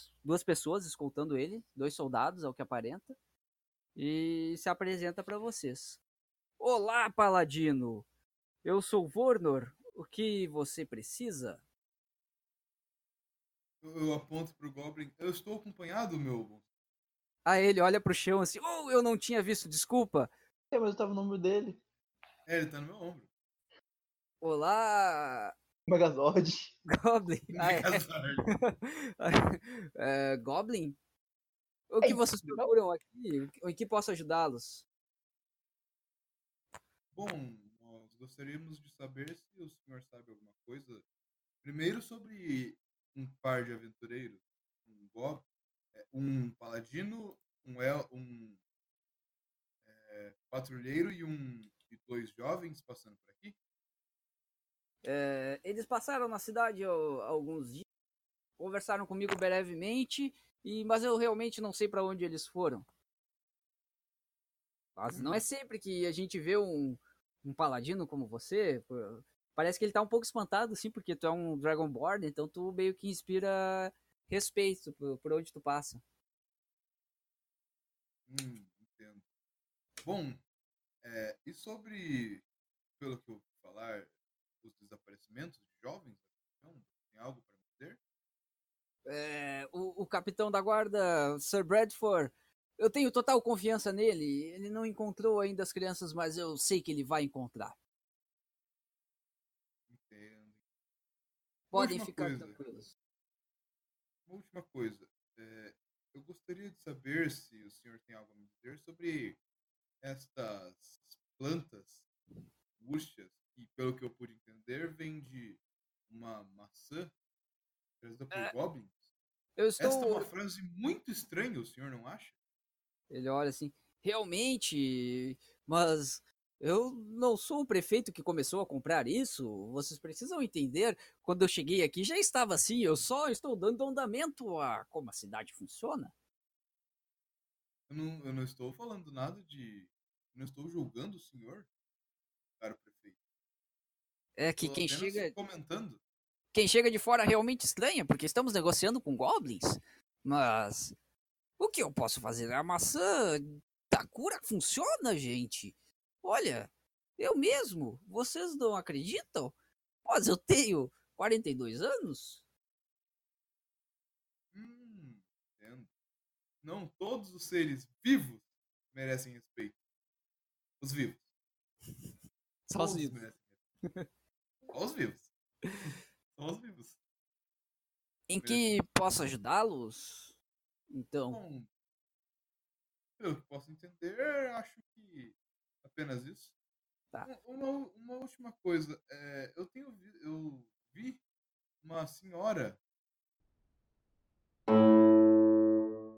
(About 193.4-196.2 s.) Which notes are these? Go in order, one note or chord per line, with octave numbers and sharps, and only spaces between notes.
A2 E4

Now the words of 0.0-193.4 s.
duas pessoas escoltando ele, dois soldados, ao que aparenta, e se apresenta para vocês. Olá, paladino! Eu sou Vornor. O que você precisa? Eu, aponto pro Goblin. Eu estou acompanhado, meu. Aí ele olha pro chão assim, oh, eu não tinha visto, desculpa. É, mas eu tava no número dele. É, ele tá no meu ombro. Olá, Megazord. Goblin. Ah, é. Megazord. É, Goblin? O que Ei, vocês procuram aqui? Em que posso ajudá-los? Bom, nós gostaríamos de saber se o senhor sabe alguma coisa. Primeiro sobre um par de aventureiros, um gob, é, um paladino, um el, um é, patrulheiro e um e dois jovens passando por aqui. É, eles passaram na cidade há alguns dias, conversaram comigo brevemente, e, mas eu realmente não sei para onde eles foram. Mas não é sempre que a gente vê um, um paladino como você. Parece que ele tá um pouco espantado, sim, porque tu é um Dragonborn, então tu meio que inspira respeito por, por onde tu passa. Hum, entendo. Bom, é, e sobre, pelo que eu ouvi falar, os desaparecimentos de jovens? Não, tem algo para me dizer? É, o, o capitão da guarda, Sir Bradford, eu tenho total confiança nele. Ele não encontrou ainda as crianças, mas eu sei que ele vai encontrar. Entendo. Podem Última ficar coisa. tranquilos. Uma última coisa. é, eu gostaria de saber se o senhor tem algo a me dizer sobre estas plantas rústicas, que, pelo que eu pude entender, vem de uma maçã trazida por É, goblins. Eu Esta é estou. uma frase muito estranha, o senhor não acha? Ele olha assim, realmente, mas Eu não sou o prefeito que começou a comprar isso. Vocês precisam entender. Quando eu cheguei aqui já estava assim. Eu só estou dando andamento a como a cidade funciona. Eu não, eu não estou falando nada de. eu Não estou julgando o senhor. É que quem chega, comentando. quem chega de fora realmente estranha, porque estamos negociando com goblins. Mas o que eu posso fazer? A maçã da cura funciona, gente. Olha, eu mesmo, vocês não acreditam? Mas eu tenho 42 anos. Hum, entendo. Não todos os seres vivos merecem respeito. Os vivos. Só os vivos. Só os vivos. Só os vivos. Em que posso ajudá-los? Então, Bom, eu posso entender, acho que apenas isso. Tá. Um- Uma, uma última coisa, é, eu tenho vi, eu vi uma senhora